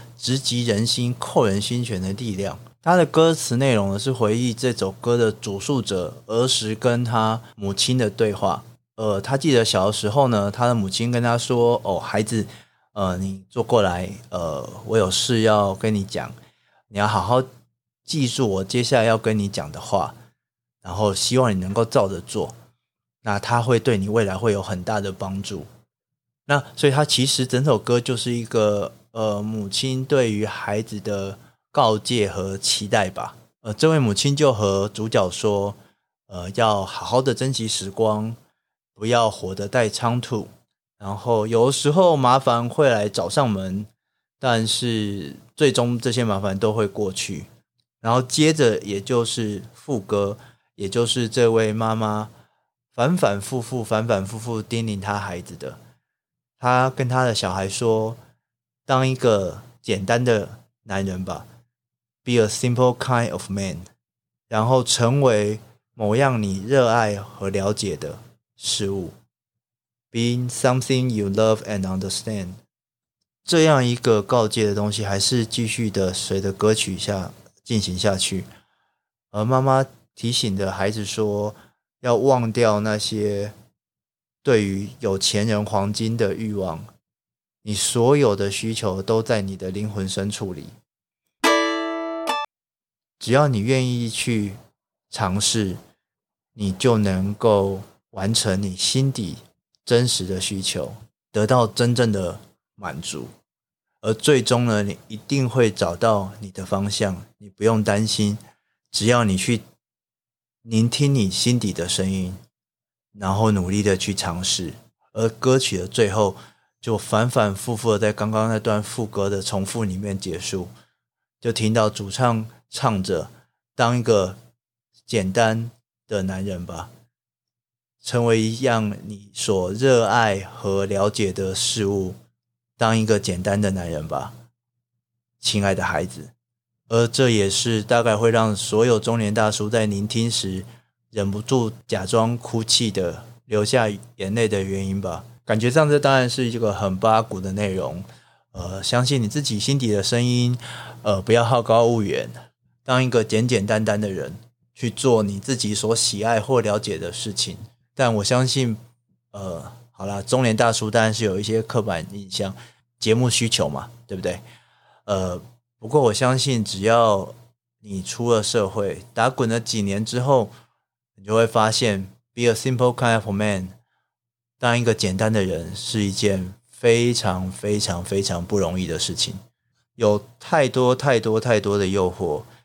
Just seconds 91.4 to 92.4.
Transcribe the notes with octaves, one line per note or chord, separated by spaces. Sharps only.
E4 A4 D5
D5 A5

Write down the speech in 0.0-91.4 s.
直击人心、扣人心弦的力量。他的歌词内容呢，是回忆这首歌的主述者儿时跟他母亲的对话。呃，他记得小的时候呢，他的母亲跟他说：“哦，孩子，呃，你坐过来，呃，我有事要跟你讲，你要好好。”记住我接下来要跟你讲的话，然后希望你能够照着做，那他会对你未来会有很大的帮助。那所以，他其实整首歌就是一个呃母亲对于孩子的告诫和期待吧。呃，这位母亲就和主角说，呃，要好好的珍惜时光，不要活得太仓促。然后有时候麻烦会来找上门，但是最终这些麻烦都会过去。然后接着，也就是副歌，也就是这位妈妈反反复复、反反复复叮咛他孩子的。他跟他的小孩说：“当一个简单的男人吧，Be a simple kind of man，然后成为某样你热爱和了解的事物，Being something you love and understand。” 这样一个告诫的东西，还是继续的随着歌曲下。进行下去，而妈妈提醒的孩子说：“要忘掉那些对于有钱人黄金的欲望，你所有的需求都在你的灵魂深处里。